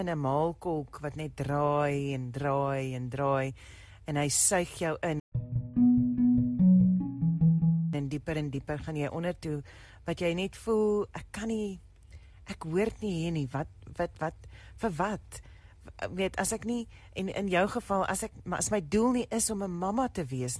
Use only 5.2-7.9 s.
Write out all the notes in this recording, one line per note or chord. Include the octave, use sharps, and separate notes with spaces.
B2
B2
B3
B2
B3
B2
F#3
B2
C#4
E3
E3
E3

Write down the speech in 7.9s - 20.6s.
en dieper en dieper gaan jy onder toe wat jy net voel ek kan nie ek hoort nie hier nie wat wat wat vir wat weet as ek nie en in jou geval as ek maar as my doel nie is om 'n mamma te wees